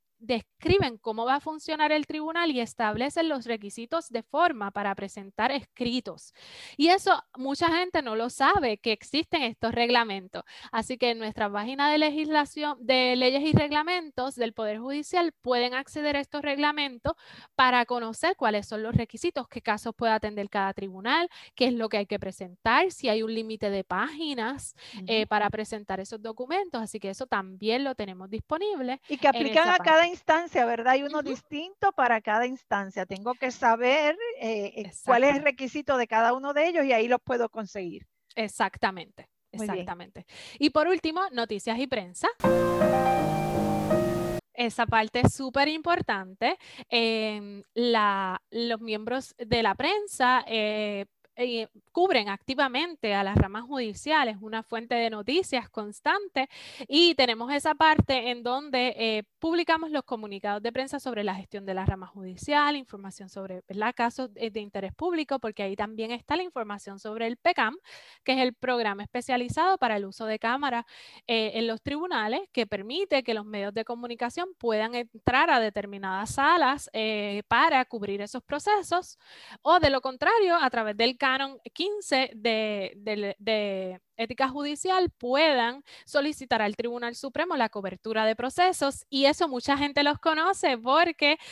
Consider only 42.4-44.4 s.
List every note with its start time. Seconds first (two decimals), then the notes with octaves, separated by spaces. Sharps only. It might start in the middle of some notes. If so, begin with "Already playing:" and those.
42.44 A#1 A#2 F3 C5
42.81 A#1 A#2 F3 D#5
42.93 G5
43.06 G5
43.17 G#1 G#2 D#3
43.54 G#1 G#2 D#3
43.90 C2 A#2 F3 D#5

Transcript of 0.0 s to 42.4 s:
describen cómo va a funcionar el tribunal y establecen los requisitos de forma para presentar escritos. Y eso mucha gente no lo sabe que existen estos reglamentos. Así que en nuestra página de legislación de leyes y reglamentos del Poder Judicial pueden acceder a estos reglamentos para conocer cuáles son los requisitos, qué casos puede atender cada tribunal, qué es lo que hay que presentar, si hay un límite de páginas eh, para presentar esos documentos. Así que eso también lo tenemos disponible. Y que aplican a cada instancia, ¿verdad? Hay uno distinto para cada instancia. Tengo que saber eh, eh, cuál es el requisito de cada uno de ellos y ahí los puedo conseguir. Exactamente. Exactamente. Y por último, noticias y prensa.